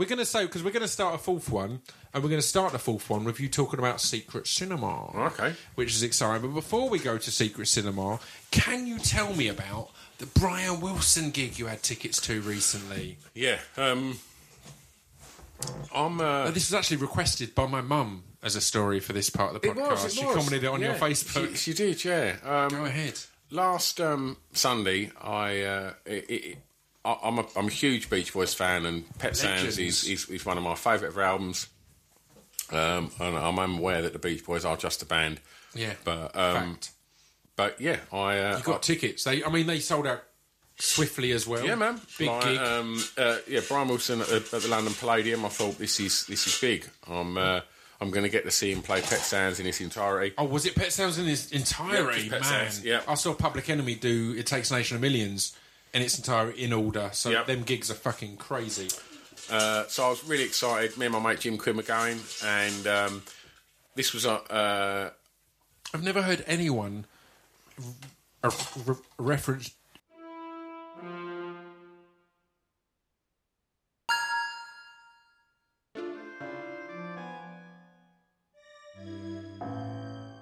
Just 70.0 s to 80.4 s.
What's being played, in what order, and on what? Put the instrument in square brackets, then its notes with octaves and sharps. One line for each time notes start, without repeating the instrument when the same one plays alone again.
[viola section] E4
F3
[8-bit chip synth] A#5 F6 G#6
[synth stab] A3 D4 F4
[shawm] C5
[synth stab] C#3 [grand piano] D4 E4 F4
[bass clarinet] F3 [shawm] D5
[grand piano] B3 [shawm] G#5
[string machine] D5 A#6
G2 E4 G#6
[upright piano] A1 [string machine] G6